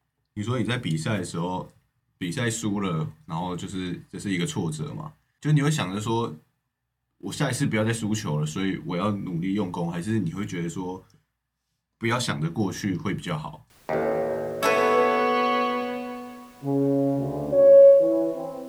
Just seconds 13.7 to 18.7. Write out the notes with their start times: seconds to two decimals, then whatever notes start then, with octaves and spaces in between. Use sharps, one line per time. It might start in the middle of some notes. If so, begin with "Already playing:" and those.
13.89 A1 D#2
14.63 B3 E4 A4 B4 C#5
16.62 C#3
17.17 D2
17.52 C#5
17.99 E3
18.34 C4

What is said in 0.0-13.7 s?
你说你在比赛的时候，比赛输了，然后就是这是一个挫折嘛？就你会想着说，我下一次不要再输球了，所以我要努力用功，还是你会觉得说，不要想着过去会比较好？